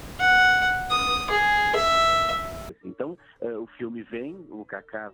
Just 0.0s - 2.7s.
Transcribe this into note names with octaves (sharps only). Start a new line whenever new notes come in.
F#5
D#6
G#4
E5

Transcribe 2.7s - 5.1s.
Assim. Então, o filme vem, o Kaká